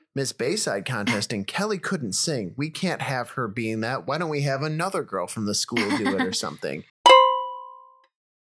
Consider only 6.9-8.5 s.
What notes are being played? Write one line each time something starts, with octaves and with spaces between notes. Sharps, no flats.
C5 B5